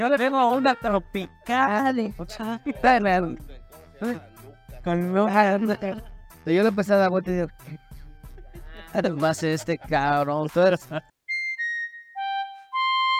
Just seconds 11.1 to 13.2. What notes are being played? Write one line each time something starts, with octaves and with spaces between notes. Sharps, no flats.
C7
A#6
G5
C6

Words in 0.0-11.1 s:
Yo le tengo una Tropical. Con Yo le empecé a dar vuelta y digo, ¿qué va a hacer este cabrón?